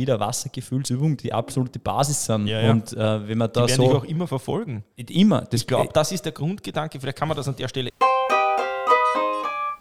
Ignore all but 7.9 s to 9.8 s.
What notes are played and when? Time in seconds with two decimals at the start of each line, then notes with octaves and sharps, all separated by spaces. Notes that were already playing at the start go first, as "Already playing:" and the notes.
8.01 C5 G5 C6
8.30 G4 B4 D#5 G5
8.57 G4 C5 F5
8.87 B4 D#5 B5 D#6
9.15 D#4 G#4 C5
9.43 D5 G#5 D6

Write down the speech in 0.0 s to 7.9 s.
wieder Wassergefühlsübungen, die absolute Basis sind. Ja, ja. Und äh, wenn man da die werden so. auch immer verfolgen. Immer. Das ich glaube, das ist der Grundgedanke, vielleicht kann man das an der Stelle